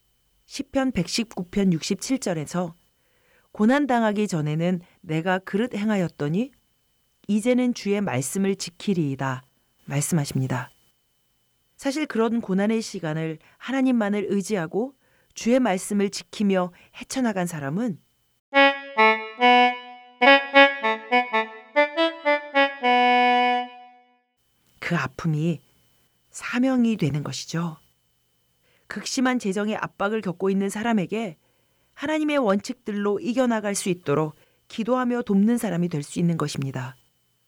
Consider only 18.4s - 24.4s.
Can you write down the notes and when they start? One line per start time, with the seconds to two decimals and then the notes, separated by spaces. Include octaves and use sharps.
18.55 C#4
18.98 A3
19.40 B3
20.22 B3
20.26 C#4
20.55 C#4
20.83 A3
21.12 B3
21.33 A3
21.76 D4
21.97 E4
22.26 D4
22.55 C#4
22.83 B3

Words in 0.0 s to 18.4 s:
10편 119편 67절에서 고난당하기 전에는 내가 그릇 행하였더니 이제는 주의 말씀을 지키리이다 말씀하십니다. 사실 그런 고난의 시간을 하나님만을 의지하고 주의 말씀을 지키며 헤쳐나간 사람은